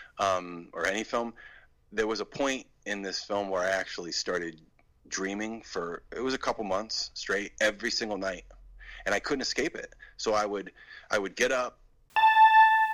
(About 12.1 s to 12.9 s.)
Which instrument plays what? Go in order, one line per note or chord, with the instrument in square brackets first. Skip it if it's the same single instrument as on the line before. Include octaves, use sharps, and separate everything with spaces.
[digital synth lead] A5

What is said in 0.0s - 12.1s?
um, or any film, there was a point in this film where I actually started dreaming for it was a couple months straight every single night and I couldn't escape it so I would I would get up